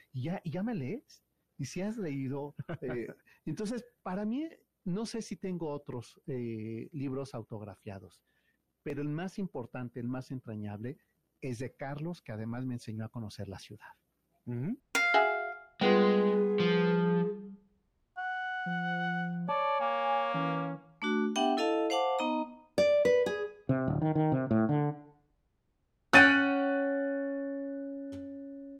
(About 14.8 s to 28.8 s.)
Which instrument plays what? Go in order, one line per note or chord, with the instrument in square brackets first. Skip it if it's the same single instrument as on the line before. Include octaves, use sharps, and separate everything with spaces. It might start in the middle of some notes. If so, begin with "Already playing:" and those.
[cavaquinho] F5
[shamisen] F#4 G#4 E5
[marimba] G3 [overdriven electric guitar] G#3 [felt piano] B3 F4 [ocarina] G#4
[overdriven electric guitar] F3
[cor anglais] F#5
[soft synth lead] F3
[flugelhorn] C#5 [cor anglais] D5 [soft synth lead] A5
[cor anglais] A#3 [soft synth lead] G#5
[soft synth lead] E3 [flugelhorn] C#4
[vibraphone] A3 D4 F#4
B3 D4 G4 E5 F#5 G5
E4 A4 D#5 F5 A5
C5 F5 F#5 A5 D6
B3 D#4 D#5 A#5
[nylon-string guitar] D5
B4
G#4
[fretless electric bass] C3
D1
D#3
D#3
C3
A2
D3
[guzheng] C#4 F#5 G5 [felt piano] F#6 A6 D#7